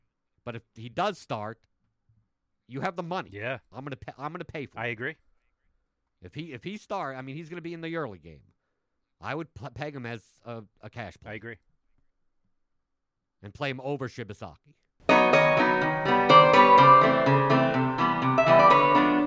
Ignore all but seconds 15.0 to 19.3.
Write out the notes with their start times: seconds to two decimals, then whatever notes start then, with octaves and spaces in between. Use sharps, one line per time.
15.09 F#3 B3 D#4 C#5 D#5
15.33 D#3 C#5 D#5
15.57 F#3 B3 D#4
15.82 D#3
16.05 G3 B3
16.29 D#3 C5 D5
16.53 G3 B3 B4 C#5
16.78 C#3 C5 D5
17.01 E3 A3 C4
17.26 C#3
17.50 E3 A3 C4
17.74 C3
17.98 E3 G3 B3
18.22 C3
18.38 E5
18.46 E3 G3 B3 D#5
18.59 D5
18.70 D3 B4 C#5
18.95 F3 G#3 B3 D4